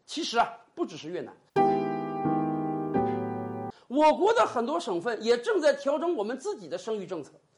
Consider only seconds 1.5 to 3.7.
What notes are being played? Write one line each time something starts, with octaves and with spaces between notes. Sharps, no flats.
D#3 G#3 B3 E4 G4
D#3 G#3 B3 E4
A2 F#3 B3 G4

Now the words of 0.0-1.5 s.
其实啊，不只是越南，